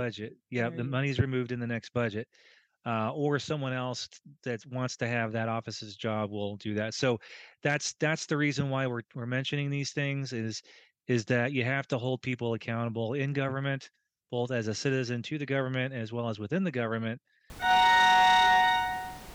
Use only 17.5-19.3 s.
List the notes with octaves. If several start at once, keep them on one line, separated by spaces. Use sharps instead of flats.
F#5 A#5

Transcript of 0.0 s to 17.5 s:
budget yeah the money is removed in the next budget uh, or someone else that wants to have that office's job will do that so that's that's the reason why we're we're mentioning these things is is that you have to hold people accountable in government both as a citizen to the government as well as within the government.